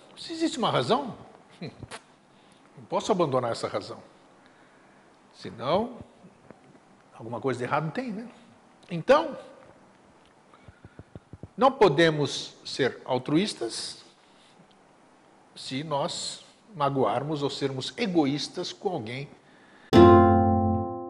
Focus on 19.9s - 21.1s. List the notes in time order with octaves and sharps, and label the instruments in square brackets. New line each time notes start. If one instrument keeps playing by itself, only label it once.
[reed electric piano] F#2 A2 A3 [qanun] C4 F4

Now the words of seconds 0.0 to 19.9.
Se existe uma razão, hum, não posso abandonar essa razão. Senão, alguma coisa de errado tem, né? Então, não podemos ser altruístas se nós magoarmos ou sermos egoístas com alguém